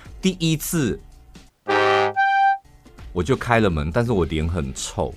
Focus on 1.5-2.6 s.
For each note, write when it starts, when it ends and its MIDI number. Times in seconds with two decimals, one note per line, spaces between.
1.69 2.06 44
1.69 2.06 67
2.16 2.51 79